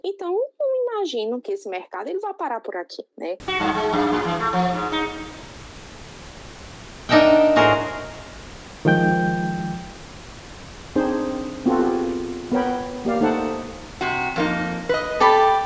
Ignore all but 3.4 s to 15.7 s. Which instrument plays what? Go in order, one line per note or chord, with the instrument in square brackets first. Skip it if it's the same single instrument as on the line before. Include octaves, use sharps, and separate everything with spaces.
[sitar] F#4
G2
G#3
F#2
A2
E3
A3
F3
G#2
D#4
[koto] D4 D#4 A#4 E5 F#5 G5
A2 F#4 G#4 A#4 C5
[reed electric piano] D#3 F3 G#3 G5 G6
[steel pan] C4 D4 D#4 G#4 C5
B3 C4 F4 F#4 A4
F4 G4 G#4
B3 A#4 C#5 G5 B5
A#3 G4 D5 F5
A3 D#4 A4 C5 F#5 A5
[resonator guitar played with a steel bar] C3 F#4
F2 A#3 D#4
B4 D#5
[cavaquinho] G4 D5 B5 [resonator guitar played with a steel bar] A4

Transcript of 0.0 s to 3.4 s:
Então eu imagino que esse mercado ele vai parar por aqui, né?